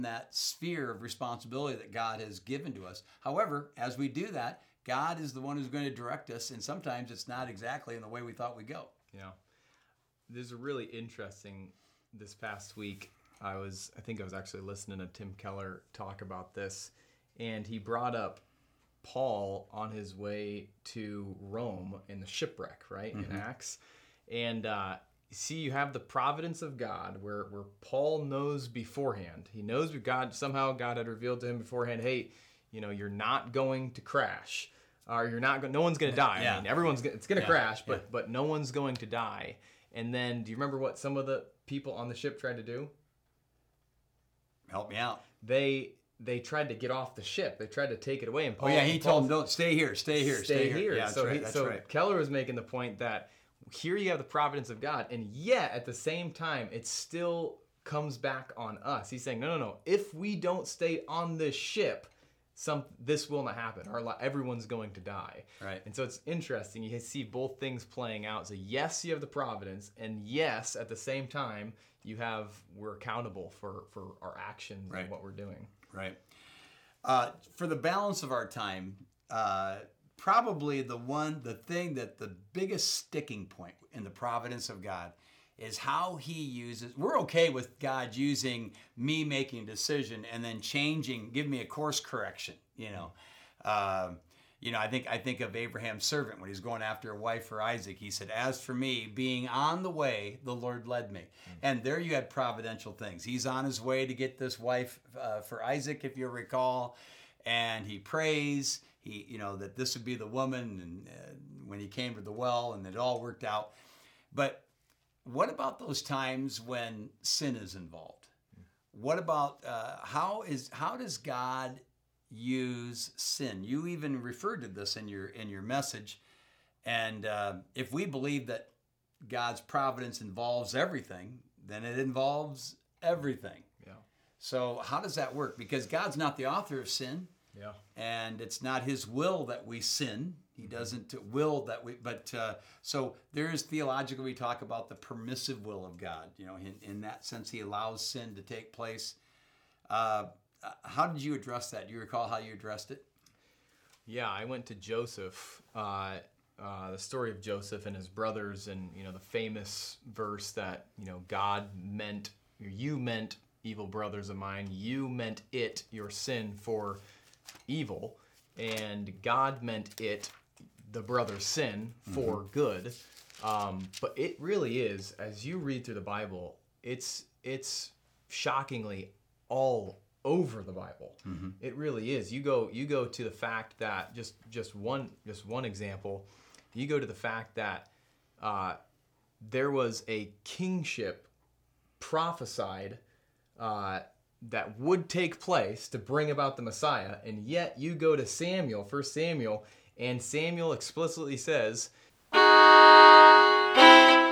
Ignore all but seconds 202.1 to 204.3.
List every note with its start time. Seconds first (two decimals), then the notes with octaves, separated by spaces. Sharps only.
202.34 D#4 F#4 G#4
203.75 C4 E4